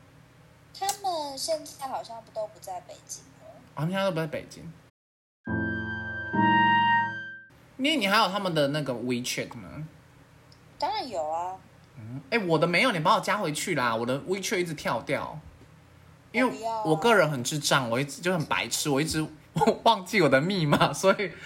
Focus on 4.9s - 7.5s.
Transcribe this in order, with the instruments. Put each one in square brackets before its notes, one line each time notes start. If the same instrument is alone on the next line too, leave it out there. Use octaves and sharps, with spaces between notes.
[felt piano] F2 A2 [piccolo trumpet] G6
[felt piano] A2 D#3 G3 [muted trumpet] A#5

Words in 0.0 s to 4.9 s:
他们现在好像不都不在北京了。啊他们现在都不在北京，